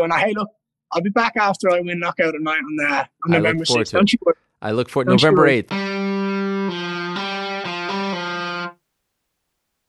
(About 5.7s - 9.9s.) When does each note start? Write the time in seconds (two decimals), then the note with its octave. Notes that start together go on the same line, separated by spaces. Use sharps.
5.72 G3
6.68 F3
7.16 G3
7.65 F3
7.89 G3
8.13 F3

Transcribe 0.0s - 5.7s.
And I, hey, look, I'll be back after I win knockout at night on, the, on I look November forward 6th. to it. Don't you worry. I look forward Don't November 8th.